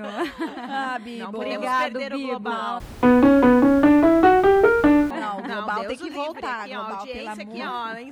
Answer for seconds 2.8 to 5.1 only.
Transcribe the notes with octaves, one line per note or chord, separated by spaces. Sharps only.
B3
C#4
B3
C#4
D4
E4
F#4
G4
A#4
D4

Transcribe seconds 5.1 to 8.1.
Não, o global Deus tem que voltar, Aqui, ó, global, audiência aqui, ó, lá em